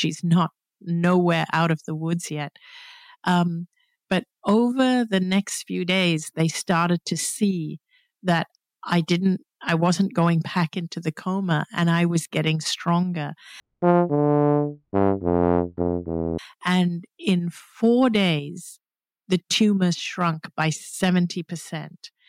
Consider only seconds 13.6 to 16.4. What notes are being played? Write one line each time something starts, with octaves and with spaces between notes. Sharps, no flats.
F3
D3
G2
F2
F2
E2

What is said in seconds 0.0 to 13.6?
She's not nowhere out of the woods yet. Um, but over the next few days, they started to see that I didn't I wasn't going back into the coma and I was getting stronger.